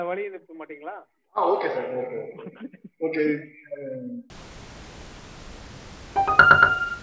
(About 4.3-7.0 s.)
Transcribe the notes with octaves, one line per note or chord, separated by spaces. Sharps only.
G5
D#6
F6
F6
F6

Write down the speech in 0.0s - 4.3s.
வழி அனுப்ப மாட்டீங்களா? ஆ ஓகே சார். ஓகே. ஓகே.